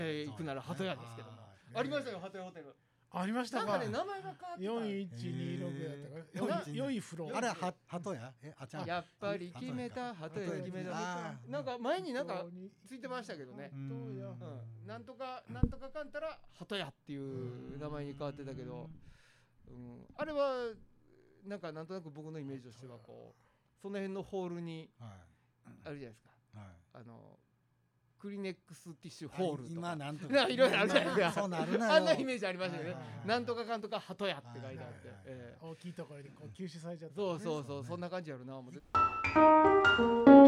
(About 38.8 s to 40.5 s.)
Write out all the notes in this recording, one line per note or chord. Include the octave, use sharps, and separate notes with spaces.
E6
D7
D#4
G4
F6
A#3
C#4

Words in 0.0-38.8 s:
へ行くなら鳩屋ですけどもあありましたよ鳩屋ホテル。ありましたか。なんかね名前が変わって四一二六やったかな。えー。良いフローあれはは鳩や？えあちゃんたやっぱり決めた鳩屋決めた。なんか前になんかついてましたけどね。どうや。うん、なんとかなんとかかんたら鳩屋っていう名前に変わってたけど、うん、あれはなんかなんとなく僕のイメージとしてはこうその辺のホールにはい。あるじゃないですか。はい。あのクリネックスティッシュホールとか。今なんと ないろいろあるじゃないですか。そうなるなよ。あんなイメージありましたよね、なんとかかんとか鳩屋って書いてあって、大きいところにこう休止されちゃった。そうそううそう、ねそんな感じやるな思って。